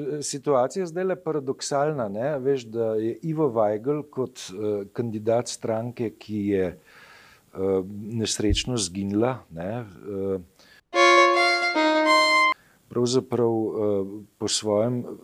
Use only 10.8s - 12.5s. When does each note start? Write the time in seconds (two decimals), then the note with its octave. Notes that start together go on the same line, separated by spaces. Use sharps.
10.94 F4 C#5
11.35 F5
11.75 D#4
12.06 C6